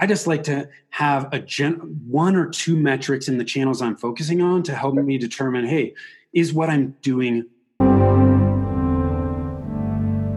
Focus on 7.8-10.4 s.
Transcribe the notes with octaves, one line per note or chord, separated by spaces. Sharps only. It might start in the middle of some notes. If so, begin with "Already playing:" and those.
Already playing: G1 G2 G3 C4
E2 D3 C4
G1 G2 D3 A3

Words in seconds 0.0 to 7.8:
I just like to have a gen- one or two metrics in the channels I'm focusing on to help me determine, hey, is what I'm doing